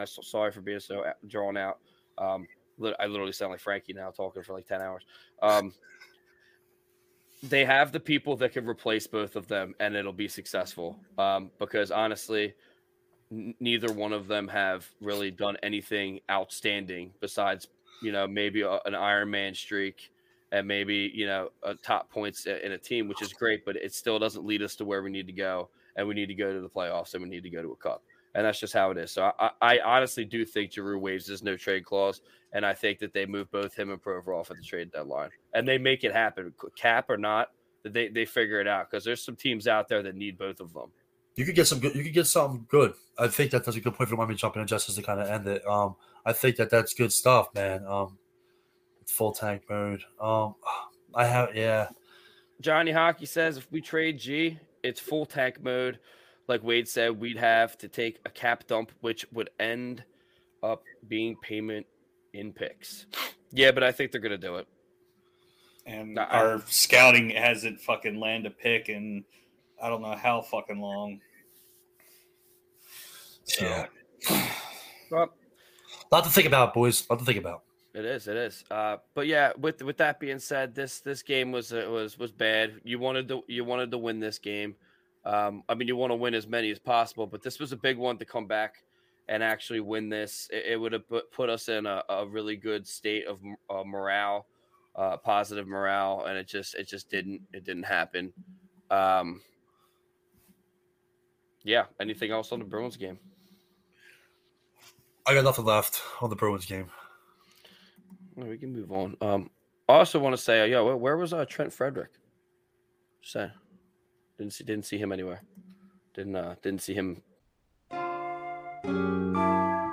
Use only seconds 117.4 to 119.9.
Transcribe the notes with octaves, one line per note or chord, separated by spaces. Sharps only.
D3 F4 C5 F5
F#2 C#4 G4 G#4
E4 A5 D6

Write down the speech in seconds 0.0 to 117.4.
I'm so sorry for being so drawn out. Um, I literally sound like Frankie now, talking for like ten hours. Um, they have the people that can replace both of them, and it'll be successful. Um, because honestly, n- neither one of them have really done anything outstanding besides, you know, maybe a, an Iron Man streak and maybe you know a top points in a team, which is great, but it still doesn't lead us to where we need to go, and we need to go to the playoffs, and we need to go to a cup, and that's just how it is. So I, I honestly do think Giroux waves his no trade clause, and I think that they move both him and Provorov at the trade deadline, and they make it happen, cap or not. They they figure it out because there's some teams out there that need both of them. You could get some good. You could get something good. I think that that's a good point for me jumping in just as to kind of end it. Um, I think that that's good stuff, man. Um, full tank mode. Um, I have yeah. Johnny Hockey says if we trade G, it's full tank mode. Like Wade said, we'd have to take a cap dump, which would end up being payment in picks. Yeah, but I think they're gonna do it. And Nah, I- our scouting hasn't fucking land a pick in I don't know how fucking long. So, Yeah. Well, lot to think about, boys. lot to think about. It is, it is. Uh, but yeah, with with that being said, this this game was uh, was was bad. You wanted to you wanted to win this game. Um, I mean, you want to win as many as possible, but this was a big one to come back and actually win this. It, it would have put, us in a, a really good state of uh, morale, uh, positive morale, and it just it just didn't it didn't happen. Um, yeah. Anything else on the Bruins game? I got nothing left on the Bruins game. Well, we can move on. Um, I also want to say, uh, yo, where, where was uh, Trent Frederic? Just saying, didn't see didn't see him anywhere. Didn't uh, didn't see him